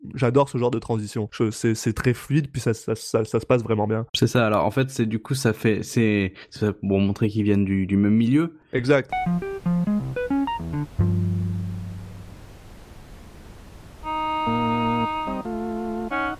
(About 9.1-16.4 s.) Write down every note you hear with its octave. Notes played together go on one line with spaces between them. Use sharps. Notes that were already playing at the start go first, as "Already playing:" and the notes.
F#5
F3
G4
F3
G#3
C2
B4
C#4
A#5
E2
D3
G2 F3
D#4
A#2 A#3
G3 C4 D#5
A3 F4
C#4 D#4 F#5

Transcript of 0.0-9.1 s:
j'adore ce genre de transition. C'est très fluide, puis ça, ça ça ça se passe vraiment bien. c'est ça alors en fait c'est du coup ça fait c'est pour montrer qu'ils viennent du du même milieu Exact.